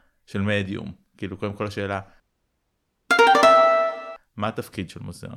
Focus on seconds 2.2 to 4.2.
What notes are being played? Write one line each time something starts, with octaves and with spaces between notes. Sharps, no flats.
F5
A#4
G5
D5
E5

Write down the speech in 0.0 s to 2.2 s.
של מדיום. כאילו קודם כל השאלה